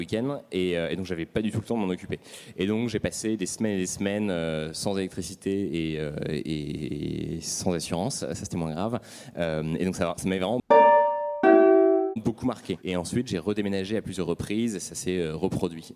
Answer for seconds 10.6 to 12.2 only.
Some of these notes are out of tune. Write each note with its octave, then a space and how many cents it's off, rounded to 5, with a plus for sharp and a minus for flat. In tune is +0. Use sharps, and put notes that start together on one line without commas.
D5 +0 A#5 +0
E4 +0 G4 -40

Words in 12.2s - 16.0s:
beaucoup marqué. Et ensuite j'ai redéménagé à plusieurs reprises et ça s'est reproduit.